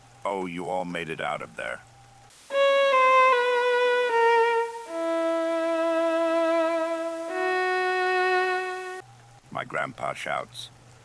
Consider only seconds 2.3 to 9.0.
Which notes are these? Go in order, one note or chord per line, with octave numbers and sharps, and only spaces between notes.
C#5
C5
B4
A#4
E4
F#4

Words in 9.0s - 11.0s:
My grandpa shouts,